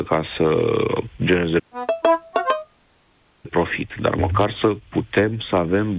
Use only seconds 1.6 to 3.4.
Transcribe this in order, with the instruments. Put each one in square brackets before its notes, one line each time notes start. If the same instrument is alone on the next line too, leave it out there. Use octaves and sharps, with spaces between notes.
[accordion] B3
[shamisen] E5
[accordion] E4 [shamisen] E5
[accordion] F#4 [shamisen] F5
[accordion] C5
[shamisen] D#5